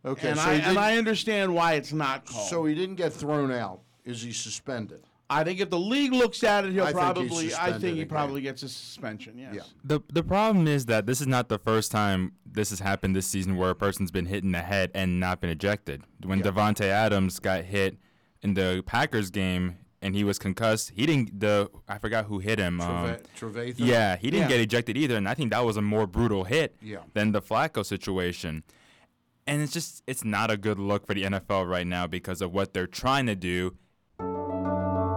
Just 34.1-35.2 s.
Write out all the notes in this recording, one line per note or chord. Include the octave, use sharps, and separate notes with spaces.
F#2 A4
D4
E5
D4
D4
A3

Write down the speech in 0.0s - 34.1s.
Okay, and so I and I understand why it's not called. So he didn't get thrown out. Is he suspended? I think if the league looks at it, he'll I think probably. I think he again. probably gets a suspension. Yes. Yeah. The the problem is that this is not the first time this has happened this season where a person's been hit in the head and not been ejected. When Yeah. Davante Adams got hit in the Packers game and he was concussed, he didn't the I forgot who hit him. um, Trevathan? yeah, he didn't Yeah. get ejected either, and I think that was a more brutal hit Yeah. than the Flacco situation. And it's just it's not a good look for the NFL right now because of what they're trying to do.